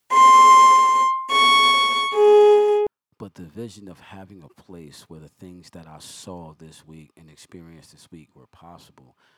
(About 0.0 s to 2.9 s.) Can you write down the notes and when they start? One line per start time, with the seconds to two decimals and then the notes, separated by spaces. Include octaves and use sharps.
0.11 C6
1.31 C#6
2.13 G#4